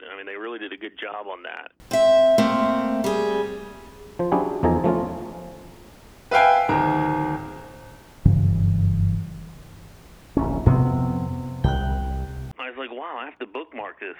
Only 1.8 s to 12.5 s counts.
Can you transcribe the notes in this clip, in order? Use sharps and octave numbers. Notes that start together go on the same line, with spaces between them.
C4 E5
A3 A#3 C4
G3 G#4
F3 C5
F#3 C#4 D4 E4 G4 G#4
E2 F3 D#4 A4 G#5 A#5
F3 A3 C#4 F4
B4 E5 F5 G5 G#5
D1 D#3 A#5
F#1 G2 C#3 E3
D1 A#1 C#4
F2 C3 B3 C4
C2 G5 F#6